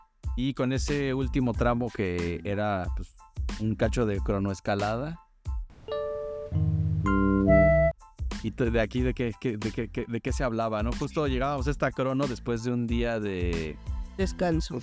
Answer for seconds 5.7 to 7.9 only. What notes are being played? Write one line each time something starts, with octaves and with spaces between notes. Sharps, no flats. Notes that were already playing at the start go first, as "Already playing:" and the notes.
A4 D5
F2 G#2 D#3
B1 G2 C6 F6
C2 D#3 E5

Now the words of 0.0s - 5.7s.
y con ese último tramo que era, pues, un cacho de cronoescalada.